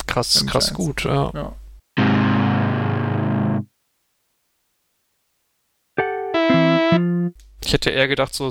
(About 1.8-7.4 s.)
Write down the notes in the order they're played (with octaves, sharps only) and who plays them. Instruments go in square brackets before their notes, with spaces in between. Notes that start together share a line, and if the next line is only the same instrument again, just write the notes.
[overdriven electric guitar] G#2 C3
[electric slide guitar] G4 A4 F#5
[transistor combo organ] E4
[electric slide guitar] E3 C4
F3 F4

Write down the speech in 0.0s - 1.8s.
Krass, Beim krass Giants. gut. Ja. Ja.